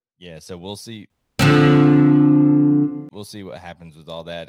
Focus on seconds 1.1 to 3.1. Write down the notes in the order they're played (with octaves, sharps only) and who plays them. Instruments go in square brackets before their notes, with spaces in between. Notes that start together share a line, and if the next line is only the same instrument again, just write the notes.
[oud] D3 F3 C4